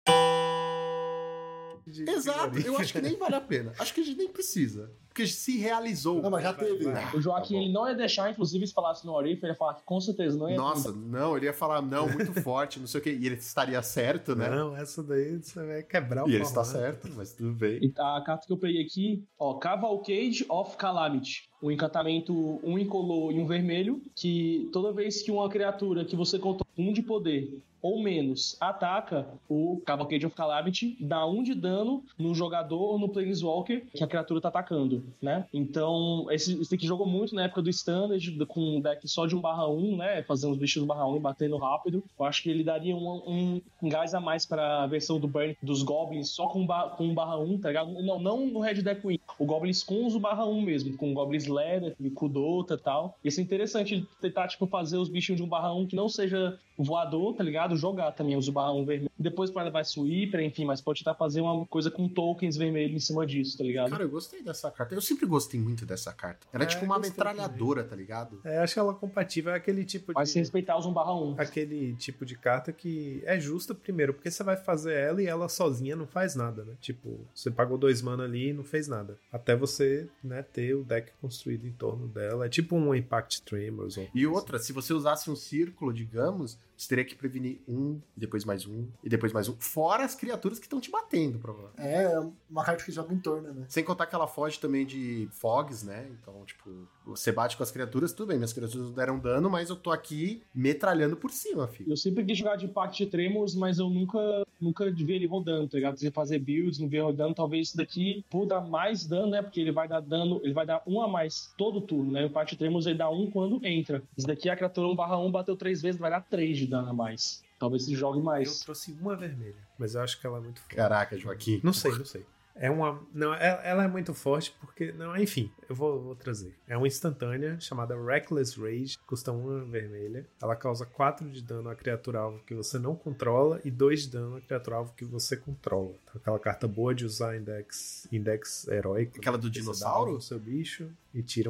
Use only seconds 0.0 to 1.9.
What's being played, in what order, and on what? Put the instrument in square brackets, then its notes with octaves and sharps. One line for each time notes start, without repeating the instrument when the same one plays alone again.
[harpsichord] E3 G5